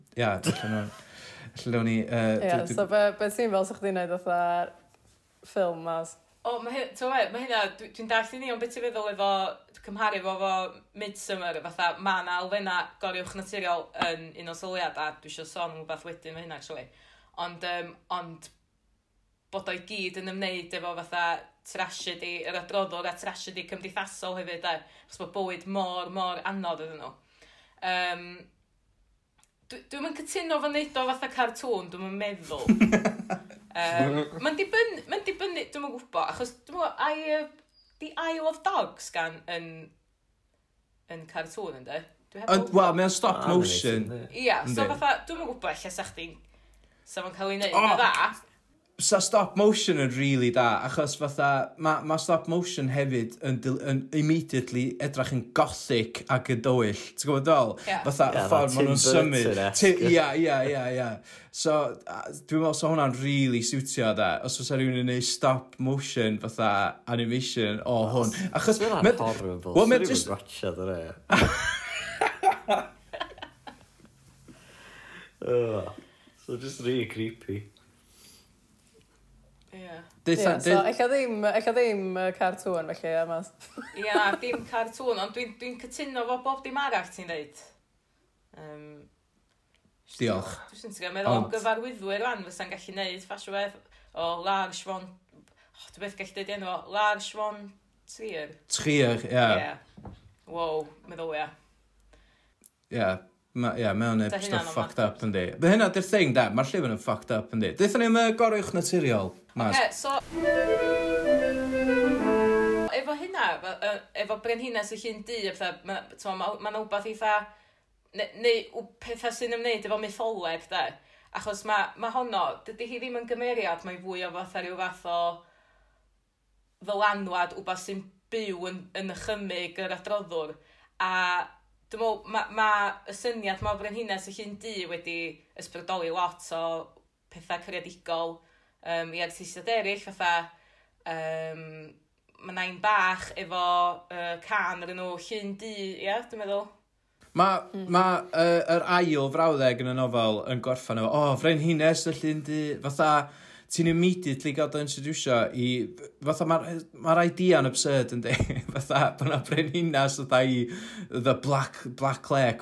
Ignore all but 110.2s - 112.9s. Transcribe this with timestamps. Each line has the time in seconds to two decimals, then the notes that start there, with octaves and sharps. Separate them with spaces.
110.32 E4
110.43 D5
110.54 C5
110.66 A4
110.78 B4
111.24 C4 D5
111.40 C5
111.71 C5
111.87 B4
112.02 D4
112.19 A3 E4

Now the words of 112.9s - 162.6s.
efo hynna, efo, efo brenhines y llun di, mae ma wbeth eitha, neu pethau sy'n ymwneud efo mytholeg, da. Achos mae ma honno, dydy hi ddim yn gymeriad, mae'n fwy o fath rhyw fath o ddylanwad, wbeth sy'n byw yn, yn ychymig yr adroddwr. A dwi'n meddwl, mae ma y syniad mae o frenhines y llun di wedi ysbrydoli lot o pethau cyrraedigol um, i artistiaid eraill, fatha um, mae nain bach efo uh, can ar enw llun di, ia, dwi'n meddwl. Mae mm. ma, uh, yr ail frawddeg yn y nofel yn gorffan efo, o, oh, frenhines y llun di, fatha, ti'n immediately gael dy introducio i... Fatha, mae'r ma idea yn absurd yn di. fatha, bod yna brenhinas fatha i the black, black lake.